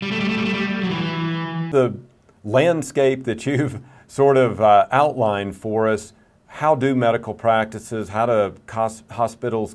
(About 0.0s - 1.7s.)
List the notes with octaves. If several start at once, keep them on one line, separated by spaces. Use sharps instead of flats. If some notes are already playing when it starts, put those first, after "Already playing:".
G3
A3
G3
A3
G3
A3
G3
F#3
E3